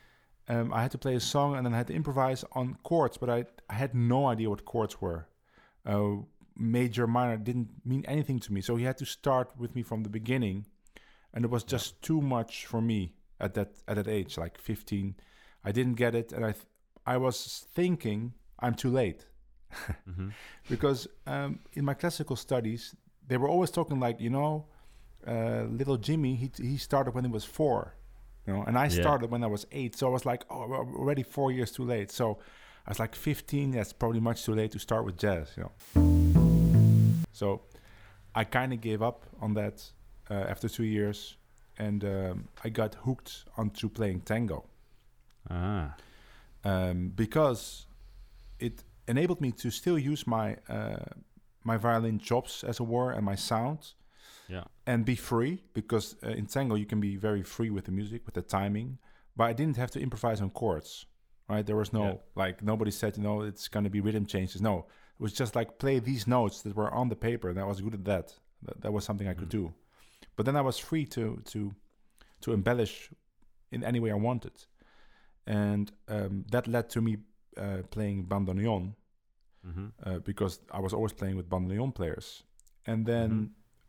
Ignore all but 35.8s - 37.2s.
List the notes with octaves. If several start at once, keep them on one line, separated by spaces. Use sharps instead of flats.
E2 D4
A#1 E3
A2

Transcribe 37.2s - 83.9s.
so i kind of gave up on that uh, after two years and um, i got hooked onto playing tango Ah. um, because it enabled me to still use my uh, my violin chops as it were and my sound Yeah. and be free because uh, in tango you can be very free with the music with the timing but i didn't have to improvise on chords right there was no Yeah. like nobody said you know it's going to be rhythm changes no it was just like play these notes that were on the paper and i was good at that that, that was something i could Mm. do but then i was free to to to embellish in any way i wanted and um, that led to me uh, playing bandoneon Mhm. uh, because I was always playing with bandoneon players. And then Mhm.